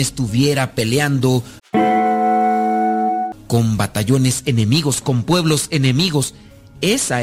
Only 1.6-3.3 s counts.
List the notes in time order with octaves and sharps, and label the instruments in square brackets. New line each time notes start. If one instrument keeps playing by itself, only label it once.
[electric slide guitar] A3 E4 C5 [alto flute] F#5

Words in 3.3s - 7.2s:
con batallones enemigos, con pueblos enemigos. Esa